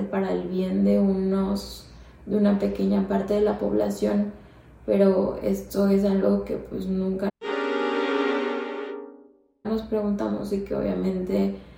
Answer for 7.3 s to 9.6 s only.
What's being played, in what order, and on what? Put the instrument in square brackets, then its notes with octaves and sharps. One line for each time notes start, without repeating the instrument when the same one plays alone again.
[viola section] B3 C#4 D4 G4 G#4 A#4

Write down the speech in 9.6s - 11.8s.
nos preguntamos y que obviamente